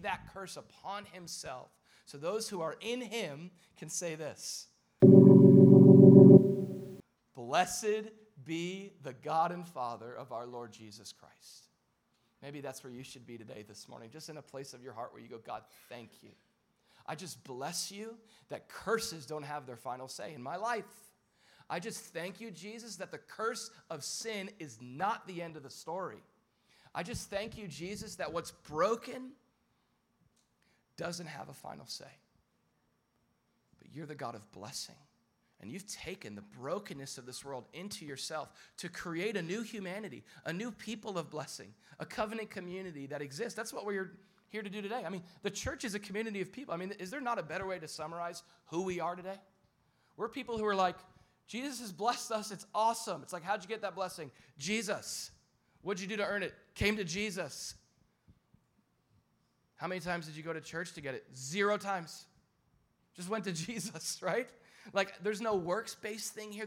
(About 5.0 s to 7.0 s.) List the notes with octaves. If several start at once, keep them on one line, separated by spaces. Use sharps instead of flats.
A#2 C#3 F#3 G3